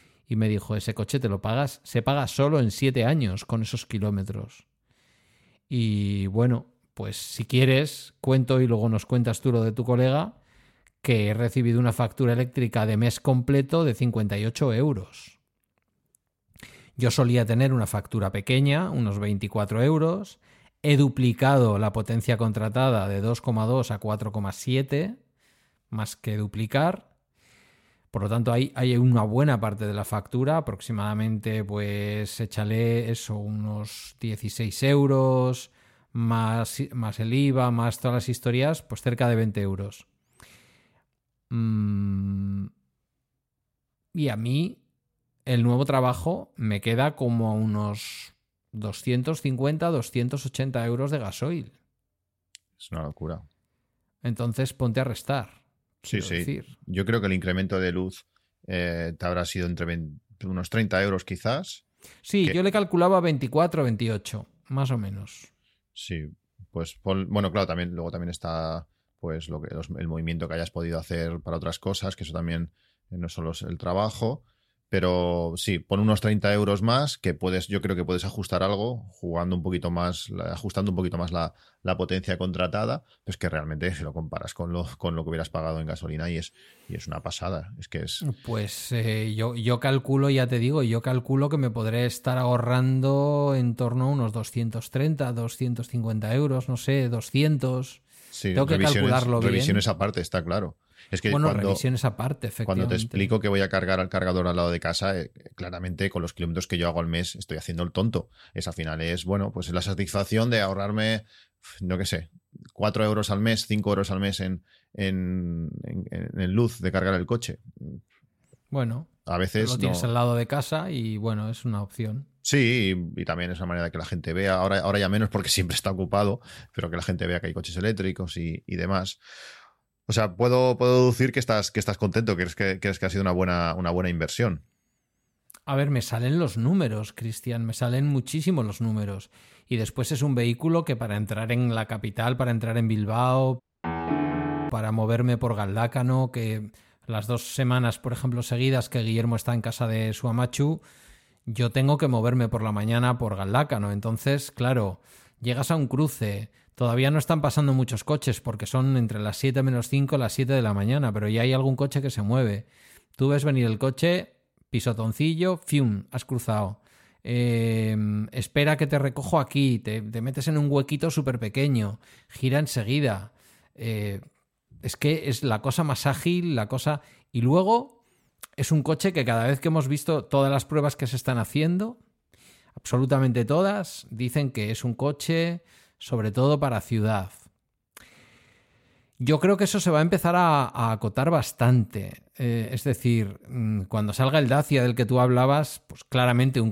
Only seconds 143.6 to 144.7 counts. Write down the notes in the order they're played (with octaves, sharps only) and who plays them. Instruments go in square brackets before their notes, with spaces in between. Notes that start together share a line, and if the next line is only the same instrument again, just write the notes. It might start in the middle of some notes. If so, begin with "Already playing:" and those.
[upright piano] E2
D3 A3
E2